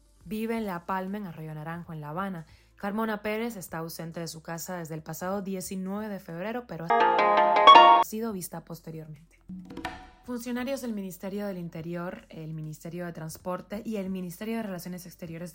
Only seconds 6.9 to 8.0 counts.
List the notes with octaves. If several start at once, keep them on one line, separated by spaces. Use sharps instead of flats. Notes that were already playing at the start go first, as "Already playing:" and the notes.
Already playing: A#3 G#4
F3
G#3
F3
G#3
C#6
F4 A#5